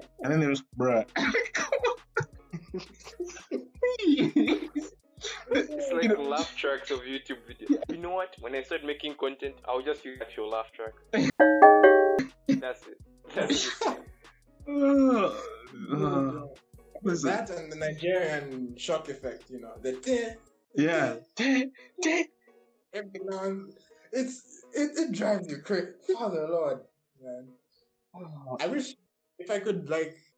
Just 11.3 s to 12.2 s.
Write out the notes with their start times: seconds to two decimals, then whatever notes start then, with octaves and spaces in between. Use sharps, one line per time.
11.40 D#4 C#5 F5
11.62 G#4 D#5 G5
11.83 G4 C#5 F5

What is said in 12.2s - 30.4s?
That's it. That's it. Uh, uh, that and the Nigerian shock effect. You know, the teh, yeah. every now and it's it, it drives you crazy. Father oh, Lord, man. I wish if I could like